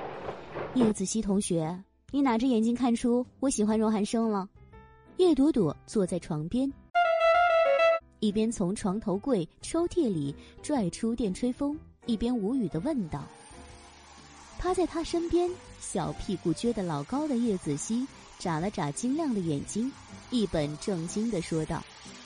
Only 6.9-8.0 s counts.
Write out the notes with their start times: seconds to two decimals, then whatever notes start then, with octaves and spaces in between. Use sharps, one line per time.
6.95 F5
7.05 E5
7.20 E5
7.34 F5
7.50 E5
7.65 C#5
7.79 E5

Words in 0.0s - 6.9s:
叶子熙同学，你哪只眼睛看出我喜欢荣寒生了？叶朵朵坐在床边。